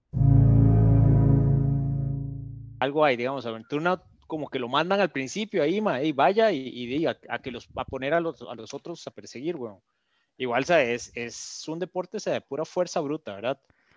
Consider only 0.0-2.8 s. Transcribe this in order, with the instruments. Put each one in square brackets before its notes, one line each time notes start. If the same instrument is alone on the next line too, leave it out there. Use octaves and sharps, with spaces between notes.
[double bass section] A1 C#3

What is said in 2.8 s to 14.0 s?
algo hay, digamos, a Van Turnhout como que lo mandan al principio ahí, mae, y vaya y, y diga a, que los a poner a los, a los otros a perseguir, weón. Igual, sea, es, es un deporte sea, de pura fuerza bruta, ¿verdad?